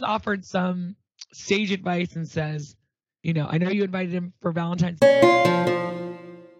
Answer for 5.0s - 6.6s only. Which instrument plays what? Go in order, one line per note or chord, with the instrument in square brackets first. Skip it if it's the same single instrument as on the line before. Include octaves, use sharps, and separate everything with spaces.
[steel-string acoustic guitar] C#4
F4
F3
F3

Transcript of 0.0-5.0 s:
offered some sage advice and says, you know, I know you invited him for Valentine's